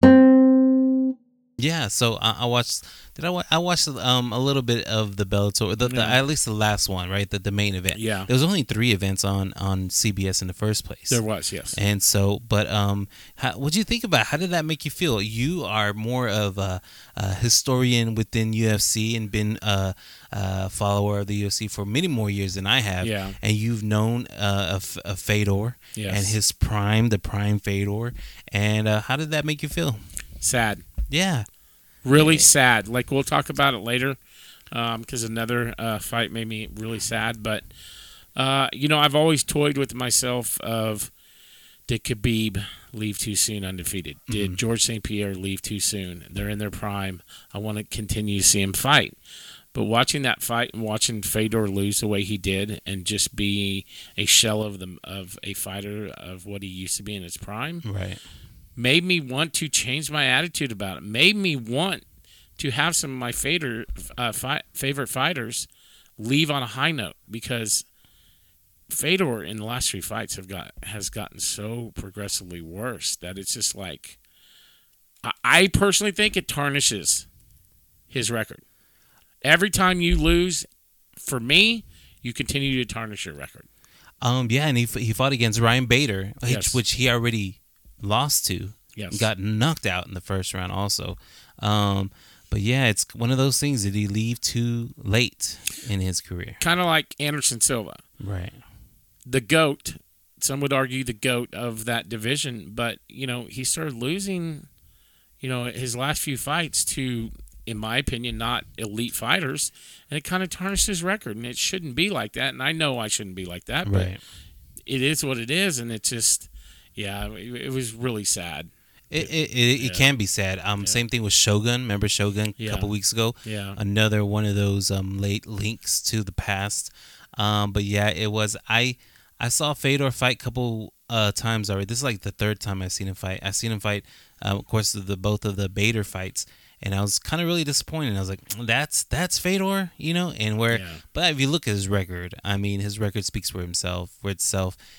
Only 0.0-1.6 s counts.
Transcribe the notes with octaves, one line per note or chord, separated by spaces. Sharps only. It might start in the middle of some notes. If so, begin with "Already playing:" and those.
C4